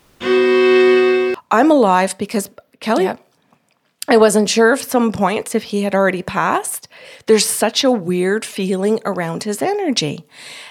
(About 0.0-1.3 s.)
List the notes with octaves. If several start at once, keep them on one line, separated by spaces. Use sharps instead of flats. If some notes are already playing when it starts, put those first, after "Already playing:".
B3 F#4 C5